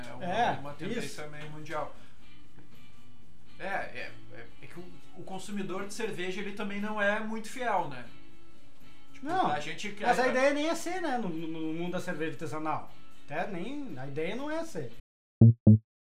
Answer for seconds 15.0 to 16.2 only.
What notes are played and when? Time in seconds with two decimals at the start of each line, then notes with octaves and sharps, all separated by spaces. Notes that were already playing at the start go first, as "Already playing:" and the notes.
15.41 A#2
15.67 A2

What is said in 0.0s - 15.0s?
É uma, É, uma tendência isso. meio mundial. É, é, é, é que o, o consumidor de cerveja ele também não é muito fiel, né? Tipo, Não, a gente quer. Mas a ideia nem é ser, né? No, no mundo da cerveja artesanal. Até nem, a ideia não é ser.